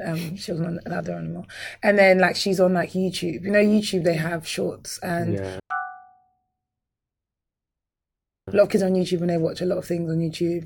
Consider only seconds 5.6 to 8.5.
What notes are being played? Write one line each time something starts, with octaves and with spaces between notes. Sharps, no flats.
F#5 G5 D6 E6 F#6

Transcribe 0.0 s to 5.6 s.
Um, she wasn't allowed there anymore. And then like she's on like YouTube. You know, YouTube they have shorts, and Yeah.